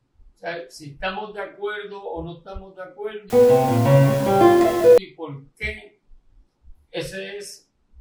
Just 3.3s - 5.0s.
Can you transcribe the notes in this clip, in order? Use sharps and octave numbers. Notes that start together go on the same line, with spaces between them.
B3
C3
A#2
C#3
G#3
G3
F4
E5
B4